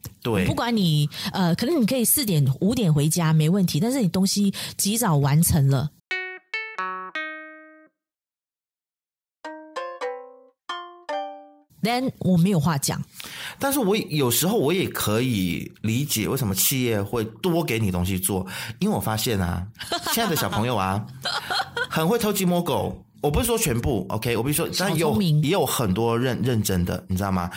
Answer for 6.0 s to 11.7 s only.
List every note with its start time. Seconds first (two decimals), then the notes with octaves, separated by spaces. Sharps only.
6.11 F#4
6.54 A4
6.78 F#3
7.15 D#4
9.44 D#4
9.76 F4 C5 C#5
10.01 C4 B4 C#5
10.69 F4 C6 C#6
11.09 D4 G5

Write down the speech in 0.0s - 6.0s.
对，不管你呃，可能你可以四点五点回家没问题，但是你东西及早完成了。